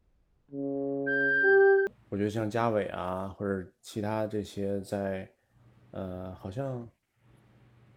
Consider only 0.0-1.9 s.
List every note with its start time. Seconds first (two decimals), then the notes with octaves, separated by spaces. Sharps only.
0.51 C#3
1.06 G6
1.43 G4